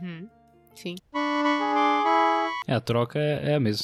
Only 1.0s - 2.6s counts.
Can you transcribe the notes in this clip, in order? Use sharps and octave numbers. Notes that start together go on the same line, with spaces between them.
D4 B5 C#6
B5 C#6
G#4
C6 D6
E4 B5 C#6